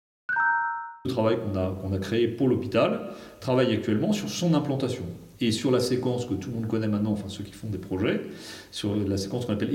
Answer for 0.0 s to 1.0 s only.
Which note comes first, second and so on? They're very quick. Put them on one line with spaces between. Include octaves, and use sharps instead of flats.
F#6 G6 A#5 E6